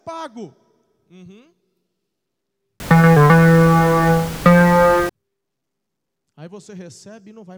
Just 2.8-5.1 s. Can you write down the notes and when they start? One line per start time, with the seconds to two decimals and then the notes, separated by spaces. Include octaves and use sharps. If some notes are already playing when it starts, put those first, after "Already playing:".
2.91 E3
3.04 E3
3.16 D3
3.30 E3
4.46 F3